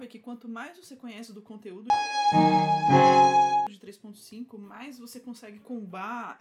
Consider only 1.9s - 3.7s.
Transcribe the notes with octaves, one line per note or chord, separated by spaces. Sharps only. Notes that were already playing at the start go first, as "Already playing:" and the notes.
Already playing: G#5
D#3 F#3 A#3 D#4
C#3 F#3 C4 G#5